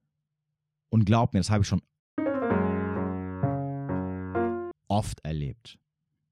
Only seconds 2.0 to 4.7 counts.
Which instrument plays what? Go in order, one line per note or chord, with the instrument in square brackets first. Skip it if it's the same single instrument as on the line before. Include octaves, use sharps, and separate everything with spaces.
[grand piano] D#4
C#4
C4
A#3
[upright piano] F#2 [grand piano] G#3
[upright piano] F#2
C#3
F#2
[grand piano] A#3 [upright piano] F4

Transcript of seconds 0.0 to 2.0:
Und glaub mir, das habe ich schon